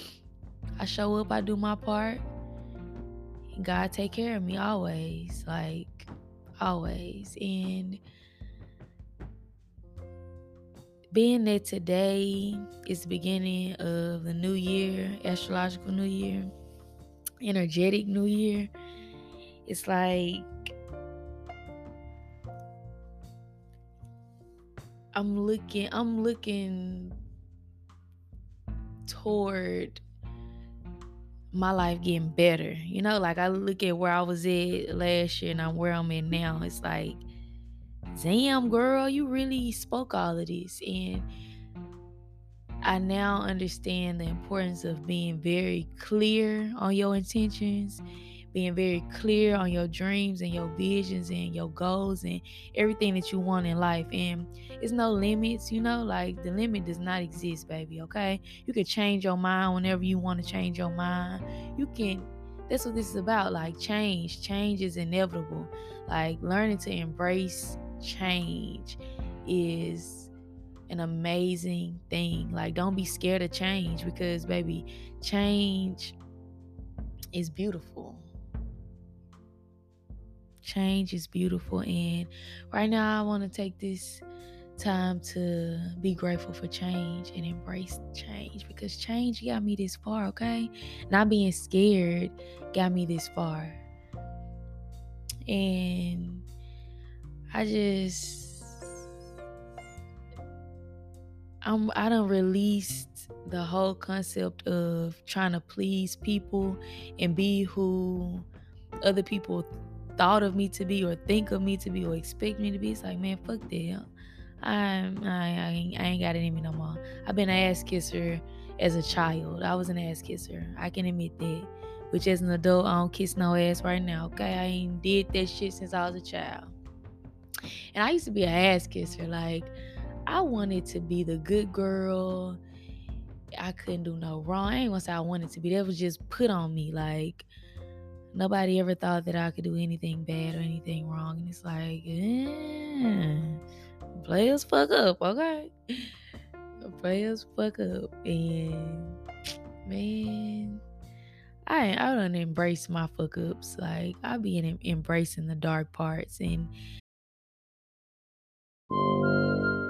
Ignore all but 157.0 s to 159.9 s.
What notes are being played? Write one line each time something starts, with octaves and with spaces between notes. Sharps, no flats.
G1 C6
F6